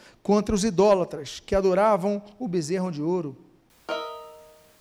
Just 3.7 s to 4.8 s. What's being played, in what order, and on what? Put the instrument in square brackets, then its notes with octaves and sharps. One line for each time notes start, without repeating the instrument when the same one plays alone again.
[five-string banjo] A#4 D#5 E5